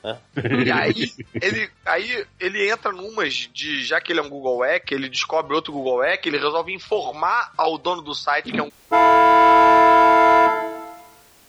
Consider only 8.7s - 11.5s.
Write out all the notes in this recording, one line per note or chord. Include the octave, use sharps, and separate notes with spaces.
E4 A4 F5